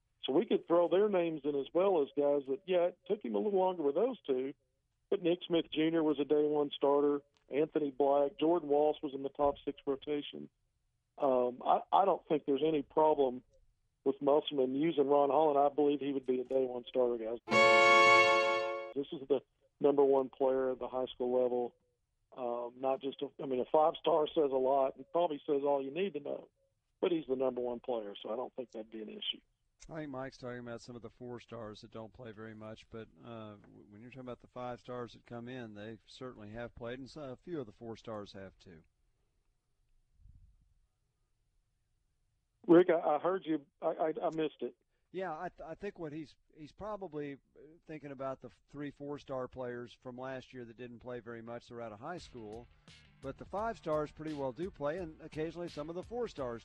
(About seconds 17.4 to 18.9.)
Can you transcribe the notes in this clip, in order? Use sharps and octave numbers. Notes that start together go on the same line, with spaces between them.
F4 A4 C#5